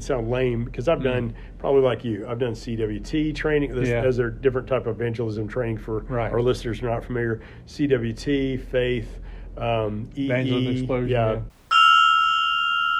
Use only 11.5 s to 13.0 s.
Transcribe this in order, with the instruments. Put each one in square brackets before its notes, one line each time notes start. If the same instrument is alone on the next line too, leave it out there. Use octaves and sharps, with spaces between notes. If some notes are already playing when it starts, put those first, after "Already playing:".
[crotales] E6 F6 F7 G7